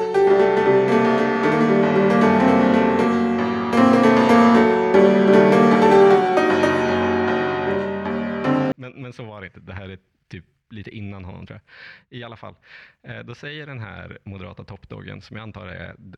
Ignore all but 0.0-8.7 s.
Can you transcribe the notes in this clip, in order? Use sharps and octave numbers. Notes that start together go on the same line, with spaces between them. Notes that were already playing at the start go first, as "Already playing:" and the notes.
Already playing: F#3 A4
G4
C2 G3
A3
A3
C3 G3
A#3
A3
C2
A3
D#3 A3
A#3
A3
G3
G1
G3
A#3
F#2 A3
C4
A#3
G1
A3
F#3 A#3
A1
A#3
A2 C4
A#3
A3
A1
A#3
F#3 A3
D#2 G3
G3
D#3 A3
A#3
D#2
A4
G4
F#3 F#4
D#4
F#1
D#4
F#2
F#1
G3
D#2
D3 C4